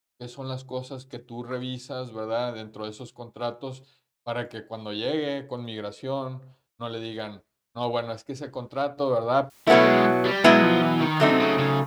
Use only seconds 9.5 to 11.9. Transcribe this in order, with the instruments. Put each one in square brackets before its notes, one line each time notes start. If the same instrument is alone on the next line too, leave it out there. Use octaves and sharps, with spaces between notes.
[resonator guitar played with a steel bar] B2 F#3 B3 E4 [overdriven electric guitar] A3
[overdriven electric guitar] G#3
G3
[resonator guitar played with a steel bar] B2 F#3 B3 E4 [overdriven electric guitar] G#3
[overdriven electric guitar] F3
E3
D#3
[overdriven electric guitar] D3 [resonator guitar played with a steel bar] F#3 A3 C4 D#4
[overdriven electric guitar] C3
C#3
C#3